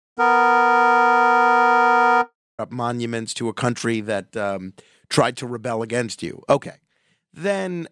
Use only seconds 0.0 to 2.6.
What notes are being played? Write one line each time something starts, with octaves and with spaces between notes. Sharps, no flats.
B3 A#4